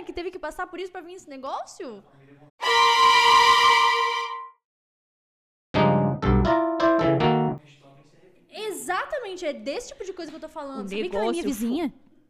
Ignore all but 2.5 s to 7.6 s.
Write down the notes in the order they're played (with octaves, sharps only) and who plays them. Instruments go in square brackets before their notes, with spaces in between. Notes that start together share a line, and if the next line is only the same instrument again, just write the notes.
[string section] A#4 B5 C6 D6
[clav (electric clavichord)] G2 C#3 F3 G#3 D4 D#4
B1 G2 A4
E4 F4 D5 A#5
E4 C5 D5
C#3 E3 A4
D#3 A#3 F#4 A4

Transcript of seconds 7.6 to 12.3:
Se. Exatamente, é desse tipo de coisa que eu tô falando. O Sabia que ela é minha negócio vizinha?